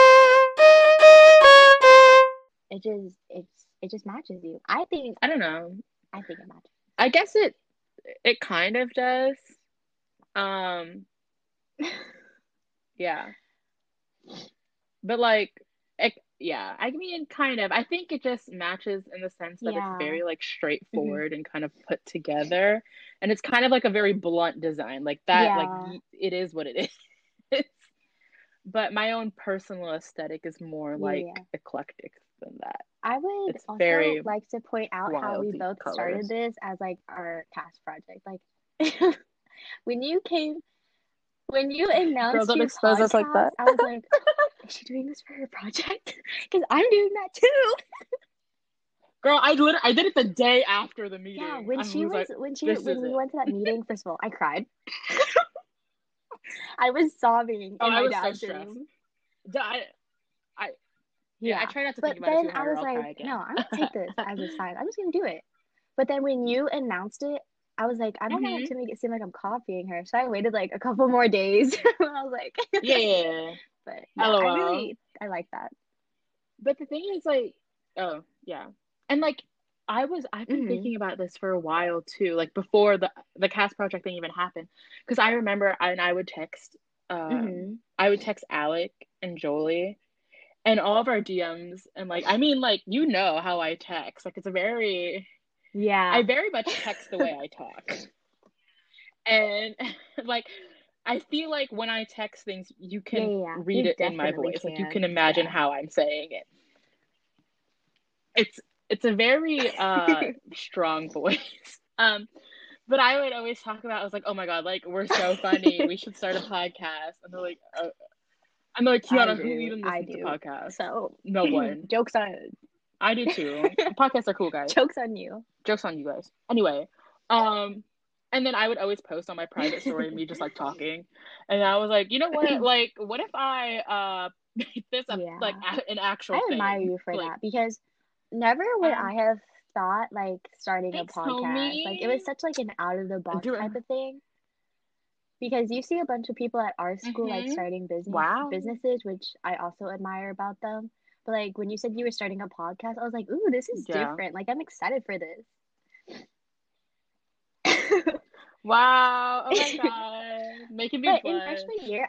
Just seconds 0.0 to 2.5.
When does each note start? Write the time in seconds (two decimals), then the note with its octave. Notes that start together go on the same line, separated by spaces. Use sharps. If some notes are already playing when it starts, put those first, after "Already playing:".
Already playing: C5
0.59 D#5
1.01 D#5
1.43 C#5
1.83 C5